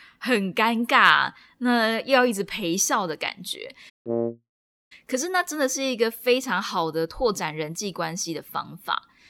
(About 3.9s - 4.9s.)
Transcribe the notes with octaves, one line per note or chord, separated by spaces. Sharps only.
A#2